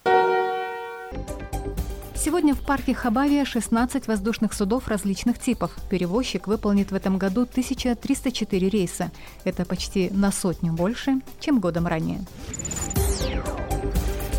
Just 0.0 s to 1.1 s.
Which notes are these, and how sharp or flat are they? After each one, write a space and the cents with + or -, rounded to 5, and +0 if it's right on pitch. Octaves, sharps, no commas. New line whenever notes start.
F#4 +20 A#4 +0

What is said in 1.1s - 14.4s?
Сегодня в парке Хабавия 16 воздушных судов различных типов. Перевозчик выполнит в этом году 1304 рейса. Это почти на сотню больше, чем годом ранее.